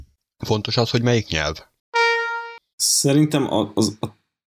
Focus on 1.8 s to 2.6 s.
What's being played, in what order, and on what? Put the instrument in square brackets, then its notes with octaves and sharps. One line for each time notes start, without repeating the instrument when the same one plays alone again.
[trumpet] A#4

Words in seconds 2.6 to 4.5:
Szerintem a, az, a,